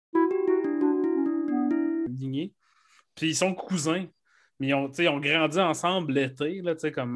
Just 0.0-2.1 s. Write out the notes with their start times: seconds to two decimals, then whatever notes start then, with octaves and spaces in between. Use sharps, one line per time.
0.15 E4 F#4
0.31 G4
0.48 E4 F#4
0.64 D4
0.81 D4 F#4
1.04 E4
1.16 C#4
1.26 D4
1.48 B3 D4
1.71 E4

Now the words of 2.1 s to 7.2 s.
lignée. Puis ils sont cousins. Mais ils ont, ils grandi ensemble l'été, comme